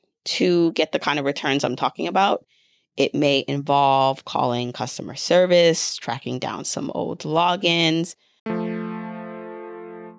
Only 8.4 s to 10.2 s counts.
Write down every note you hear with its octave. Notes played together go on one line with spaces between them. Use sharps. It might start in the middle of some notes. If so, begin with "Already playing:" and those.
F3 A3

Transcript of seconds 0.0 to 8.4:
to get the kind of returns I'm talking about. It may involve calling customer service, tracking down some old logins,